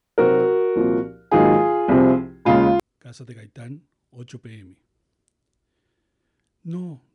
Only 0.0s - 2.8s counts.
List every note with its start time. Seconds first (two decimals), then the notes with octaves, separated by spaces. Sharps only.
0.18 C3 F#3 C4 D#4 F#4 A#4
0.76 C2 A#2 F3
1.31 G#2 D#3 F#3 A#3 D#4 F4 G#4
1.88 C2 C3 F3 C4
2.45 D#2 C#3 G#3 F4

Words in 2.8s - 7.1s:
casa de Gaitán, 8 pm. No,